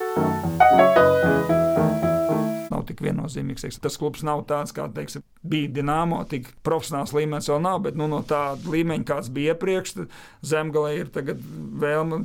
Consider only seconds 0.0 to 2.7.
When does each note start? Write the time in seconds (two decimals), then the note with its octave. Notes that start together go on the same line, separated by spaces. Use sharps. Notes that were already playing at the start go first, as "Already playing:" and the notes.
Already playing: F#4 A4
0.16 F#2 D#3 F#3 A3
0.43 E2
0.60 D#5 F#5
0.70 C#3 F#3
0.78 C#5 E5
0.96 F#1 B4 D#5
1.23 E2 C#3 E3 G#3
1.49 E1 E4
1.76 E2 D#3 A3
2.02 E2 E4
2.29 D#3 A3